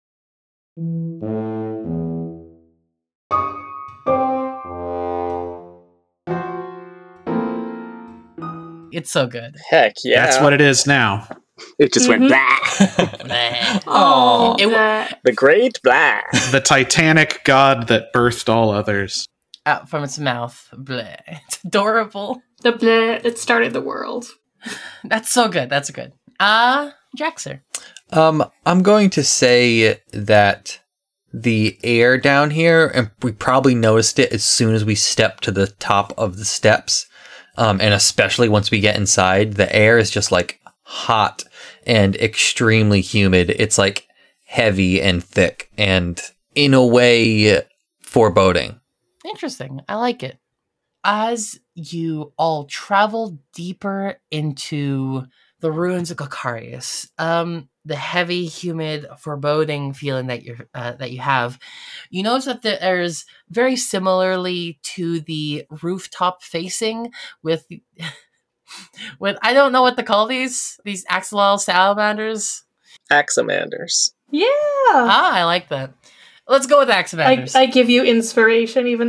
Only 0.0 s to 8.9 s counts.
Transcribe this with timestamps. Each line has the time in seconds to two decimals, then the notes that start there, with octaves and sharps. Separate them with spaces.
0.77 E3
1.22 A2
1.84 E2
3.31 C#6 D#6
4.07 C4 C5 G5 D6
4.65 F2
6.27 F3 F#4 C5
7.27 F3 A3 A#3 C4 E4
8.38 E3 D#6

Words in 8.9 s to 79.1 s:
It's so good. Heck yeah, That's what it is now. it just Mhm. went blah. Bleh. Oh, It w- the great blah. The Titanic god that birthed all others. out from its mouth. Bleh. It's adorable. The bleh that started the world. That's so good. That's good. Uh Jaxer. Um, I'm going to say that the air down here, and we probably noticed it as soon as we stepped to the top of the steps. Um, and especially once we get inside, the air is just like hot and extremely humid. It's like heavy and thick and in a way foreboding. Interesting. I like it. As you all travel deeper into the ruins of Calcarius, um, the heavy, humid, foreboding feeling that you're uh, that you have, you notice that there's very similarly to the rooftop facing with with I don't know what to call these these axolotl salamanders. Axamanders. Yeah. Ah, I like that. Let's go with I, axamanders. I give you inspiration even